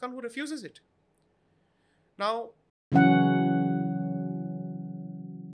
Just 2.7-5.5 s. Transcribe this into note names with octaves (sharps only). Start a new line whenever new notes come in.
C#3 E3 F#3 C#4 F#5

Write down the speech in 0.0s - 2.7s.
Khan, who refuses it. Now,